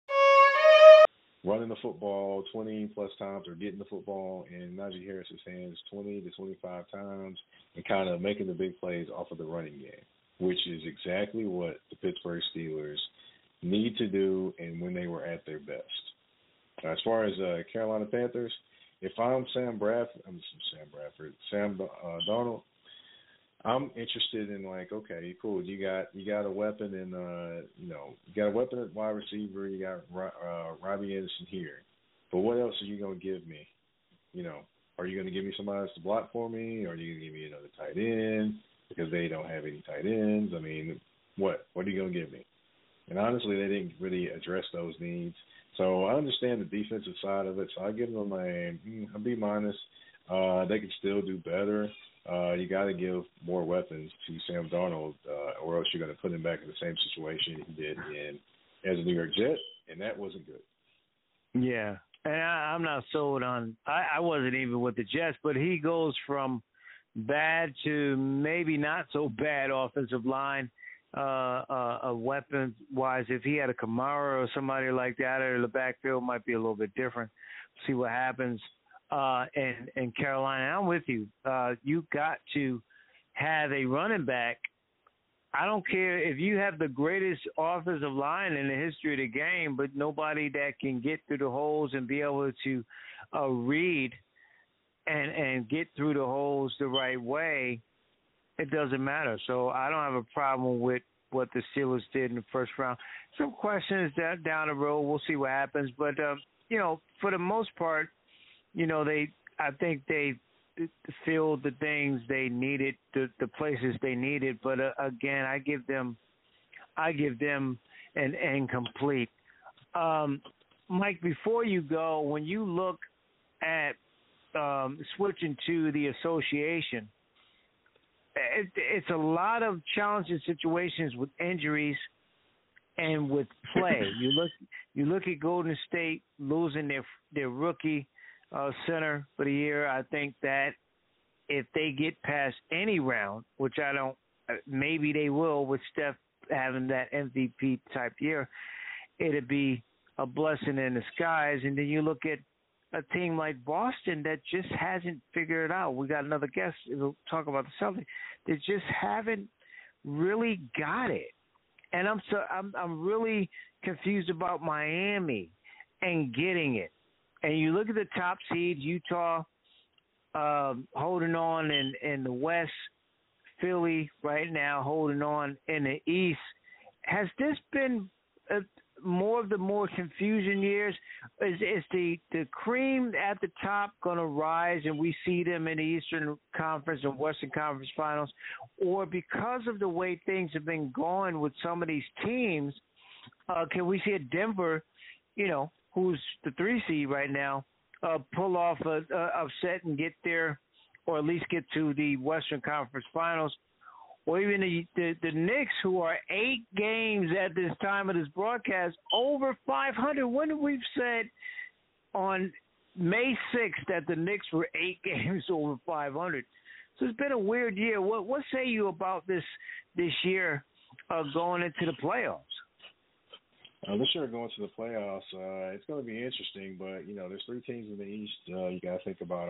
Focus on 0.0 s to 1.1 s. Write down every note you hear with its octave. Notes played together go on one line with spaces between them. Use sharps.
C#5
D#5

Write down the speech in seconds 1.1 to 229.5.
running the football 20 plus times or getting the football in Najee Harris's hands 20 to 25 times and kind of making the big plays off of the running game, which is exactly what the Pittsburgh Steelers need to do and when they were at their best. As far as uh, Carolina Panthers, if I'm Sam Bradford, I'm Sam Bradford, Sam uh, Darnold, I'm interested in like, okay, cool. You got you got a weapon in uh you know you got a weapon at wide receiver. You got uh, Robbie Anderson here, but what else are you gonna give me? You know, are you gonna give me somebody else to block for me? Or are you gonna give me another tight end because they don't have any tight ends? I mean, what what are you gonna give me? And honestly, they didn't really address those needs. So I understand the defensive side of it. So I give them a, a B minus. Uh, they can still do better. Uh, you got to give more weapons to Sam Darnold, uh, or else you're going to put him back in the same situation he did in as a New York Jet, and that wasn't good. Yeah, and I, I'm not sold on. I, I wasn't even with the Jets, but he goes from bad to maybe not so bad offensive line uh, uh, weapons wise. If he had a Kamara or somebody like that, or the backfield might be a little bit different. See what happens. Uh, and and Carolina, I'm with you. Uh, you got to have a running back. I don't care if you have the greatest offensive line in the history of the game, but nobody that can get through the holes and be able to uh, read and and get through the holes the right way it doesn't matter. So I don't have a problem with what the Steelers did in the first round. Some questions down the road, we'll see what happens. But um, you know, for the most part, you know, they I think they filled the things they needed, the the places they needed. But uh, again, I give them, I give them an incomplete. Um, Mike, before you go, when you look at um, switching to the association, it, it's a lot of challenging situations with injuries and with play. you look you look at Golden State losing their their rookie uh, center for the year. I think that if they get past any round, which I don't, uh, maybe they will with Steph having that MVP type year, it'd be a blessing in disguise. And then you look at a team like Boston that just hasn't figured it out. We got another guest. We'll talk about the Celtics. They just haven't really got it, and I'm so I'm I'm really confused about Miami and getting it. And you look at the top seeds, Utah um, holding on in in the West, Philly right now holding on in the East. Has this been a, more of the more confusion years? Is, is the, the cream at the top going to rise and we see them in the Eastern Conference and Western Conference finals? Or because of the way things have been going with some of these teams, uh, can we see a Denver, you know, who's the three seed right now, uh, pull off a, a upset and get there or at least get to the Western Conference finals? or even the, the, the Knicks, who are eight games at this time of this broadcast, over 500. When we've said on May 6th that the Knicks were eight games over 500? So it's been a weird year. What what say you about this this year uh, going into the playoffs? Uh, this year going to the playoffs, uh, it's going to be interesting. But you know, there's three teams in the East uh, you got to think about